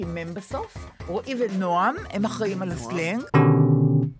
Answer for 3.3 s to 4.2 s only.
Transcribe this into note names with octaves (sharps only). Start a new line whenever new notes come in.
B2 D3 D#3 B3 C#4 G4